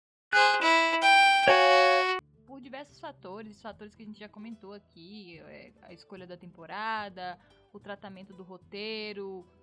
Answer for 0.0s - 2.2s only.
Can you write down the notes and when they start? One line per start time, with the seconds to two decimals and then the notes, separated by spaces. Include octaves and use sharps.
0.33 G#4 C5 F#6
0.61 E4
1.02 G5
1.48 F#4 C#5 F5 G#5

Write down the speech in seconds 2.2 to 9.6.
por diversos fatores, fatores que a gente já comentou aqui, é, a escolha da temporada, o tratamento do roteiro,